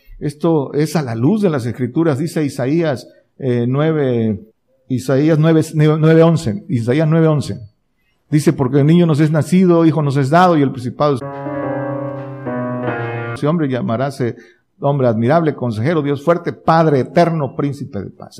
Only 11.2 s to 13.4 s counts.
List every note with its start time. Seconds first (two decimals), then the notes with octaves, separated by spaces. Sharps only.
11.21 C#3 C#4
11.45 D4
11.54 C#4
11.62 C3 C4
12.46 B2 B3
12.83 B3
12.87 A#2 A#3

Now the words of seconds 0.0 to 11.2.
Esto es a la luz de las Escrituras, dice Isaías eh, 9, Isaías 9, 9, 11, Isaías 9, 11. Dice, porque el niño nos es nacido, hijo nos es dado, y el principado de